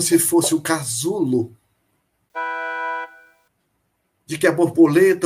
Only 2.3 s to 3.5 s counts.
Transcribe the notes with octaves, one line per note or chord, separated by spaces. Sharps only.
E4 B4 E5 G5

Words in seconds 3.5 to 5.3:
de que a borboleta